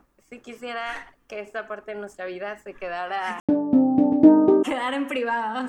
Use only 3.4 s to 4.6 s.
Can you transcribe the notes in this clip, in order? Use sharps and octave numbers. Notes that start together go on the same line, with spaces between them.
D4
C4
D4
D4
D#4
G4